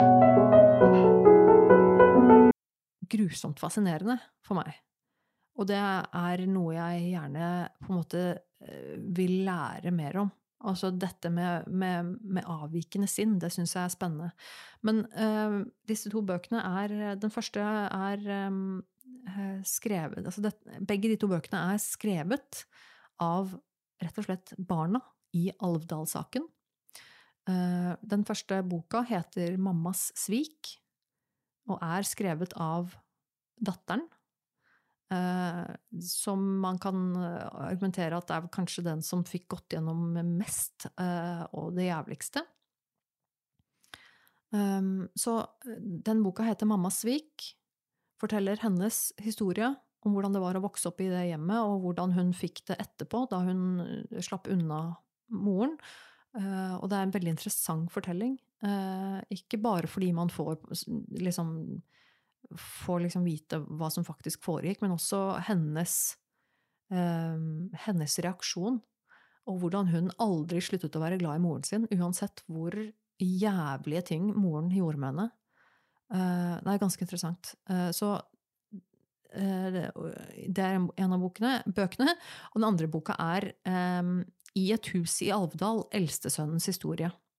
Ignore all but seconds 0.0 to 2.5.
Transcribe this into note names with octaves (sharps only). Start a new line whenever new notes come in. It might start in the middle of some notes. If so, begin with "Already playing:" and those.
Already playing: B2 G#3 C#5 F#5
E5
G#3
D#5
F#3 B4
A4
E4 G#4
A4
F#3 B4
B4
B3
A4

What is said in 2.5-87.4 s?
grusomt fascinerende for meg. Og det er noe jeg gjerne på en måte eh, vil lære mer om. Altså dette med, med, med avvikende sinn, det syns jeg er spennende. Men uh, disse to bøkene er Den første er um, skrevet altså det, Begge de to bøkene er skrevet av rett og slett barna i Alvdal-saken. Eh, den første boka heter Mammas svik. og er skrevet av datteren. Eh, som man kan argumentere at er kanskje den som fikk gått gjennom mest, eh, og det jævligste. Så den boka heter Mammas svik. Forteller hennes historie om hvordan det var å vokse opp i det hjemmet, og hvordan hun fikk det etterpå, da hun slapp unna moren. Uh, og det er en veldig interessant fortelling. Uh, ikke bare fordi man får liksom får liksom vite hva som faktisk foregikk, men også hennes, hennes reaksjon. Og hvordan hun aldri sluttet å være glad i moren sin, uansett hvor jævlige ting moren gjorde med henne. Det er ganske interessant. så det er en av bokene, bøkene. Og den andre boka er um, I et hus i Alvdal, eldstesønnens historie.